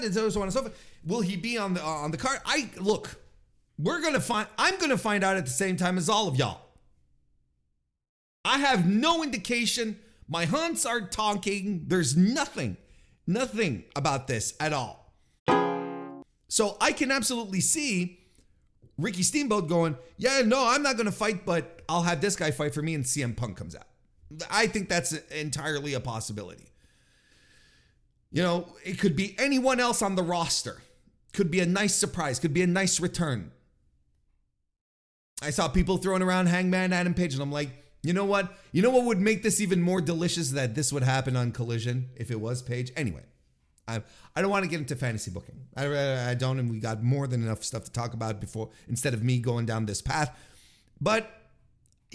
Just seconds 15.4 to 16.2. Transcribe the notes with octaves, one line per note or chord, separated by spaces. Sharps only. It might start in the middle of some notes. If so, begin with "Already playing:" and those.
F3 C#4 F4 G#4 B4 G5 D#6